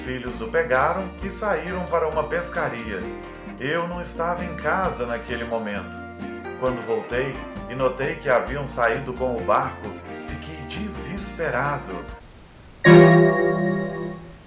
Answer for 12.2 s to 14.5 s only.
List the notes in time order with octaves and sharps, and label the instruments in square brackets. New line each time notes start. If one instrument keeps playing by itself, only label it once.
[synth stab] E3 G3 F4 C#5 A#6